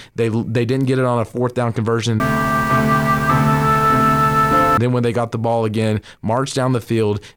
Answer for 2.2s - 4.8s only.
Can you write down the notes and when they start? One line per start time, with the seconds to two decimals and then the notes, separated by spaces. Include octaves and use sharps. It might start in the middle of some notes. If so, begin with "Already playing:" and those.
Already playing: D2 C3 A3 G4
2.70 D2 C3 A3
3.29 D2 C3 A3 A4
3.89 D2 C3 A3
4.50 G1 G2 D3 C4